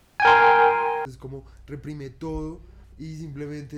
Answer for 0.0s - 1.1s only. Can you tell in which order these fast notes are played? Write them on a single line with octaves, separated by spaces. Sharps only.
G#5 G5 A#4 C6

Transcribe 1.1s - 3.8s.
es como reprime todo y simplemente